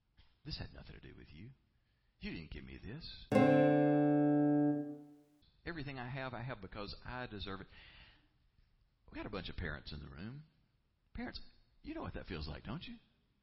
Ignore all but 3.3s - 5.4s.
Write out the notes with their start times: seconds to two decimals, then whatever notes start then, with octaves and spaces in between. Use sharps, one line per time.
3.32 D3 C4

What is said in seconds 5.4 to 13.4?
Everything I have, I have because I deserve it. We got a bunch of parents in the room. Parents, you know what that feels like, don't you?